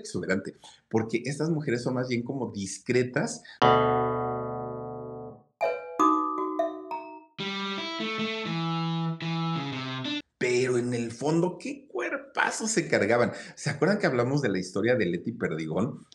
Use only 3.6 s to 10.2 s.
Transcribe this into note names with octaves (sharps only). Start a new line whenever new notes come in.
D2 B2
B4 C#5 E5 G#5
D#4 F#4 D6 D#6
F#4
E5
A#5
G3
E4
A3
A3
E3
E3
C#3
C3
D4